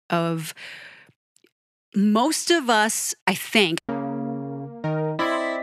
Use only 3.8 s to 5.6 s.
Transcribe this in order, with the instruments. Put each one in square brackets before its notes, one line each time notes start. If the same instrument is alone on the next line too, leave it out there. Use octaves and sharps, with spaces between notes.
[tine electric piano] C#3 [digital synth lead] A#3
[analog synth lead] D#3 [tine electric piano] D#4 [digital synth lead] A#4
[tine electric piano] C4 D5 D#5 [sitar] E4 [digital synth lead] C6 [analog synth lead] B6